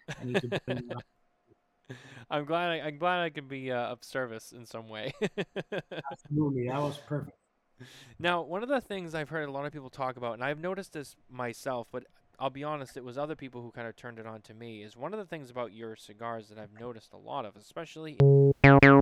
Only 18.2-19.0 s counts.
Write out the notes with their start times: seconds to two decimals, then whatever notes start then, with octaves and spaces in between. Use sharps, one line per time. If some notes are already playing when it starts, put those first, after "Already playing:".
Already playing: C#3
18.64 C#3
18.83 C#3